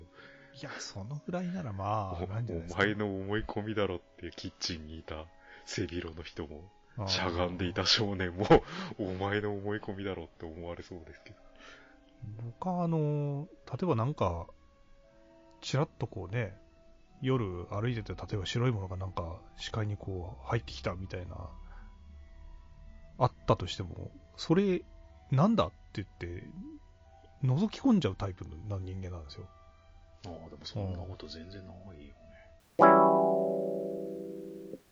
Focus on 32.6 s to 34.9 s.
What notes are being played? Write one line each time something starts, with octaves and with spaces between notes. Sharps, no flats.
E3 F#3 G3 C#4 E4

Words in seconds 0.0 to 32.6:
いや、そのぐらいならまあ、おなんじゃないですか。お前の思い込みだろってキッチンにいた背広の人も、ああしゃがんでいた少年も、お前の思い込みだろって思われそうですけど。僕はあの、例えばなんか、ちらっとこうね、夜歩いてて、例えば白いものがなんか視界にこう入ってきたみたいな、あったとしても、それ、なんだって言って、覗き込んじゃうタイプの人間なんですよ。ああ、でもそんなこと全然ないよね。